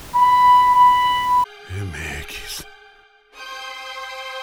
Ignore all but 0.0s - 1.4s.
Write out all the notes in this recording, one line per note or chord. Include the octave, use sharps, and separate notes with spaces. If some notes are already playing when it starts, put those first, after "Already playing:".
B5
B5